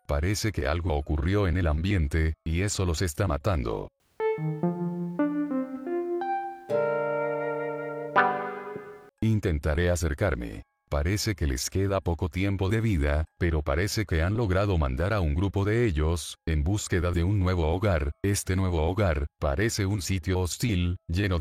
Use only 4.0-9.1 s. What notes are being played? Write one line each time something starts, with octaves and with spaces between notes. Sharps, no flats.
A4
D#3
F3
D4
C4
F4
G5
D3 G#3 A#4 F5
G3 B3 G#4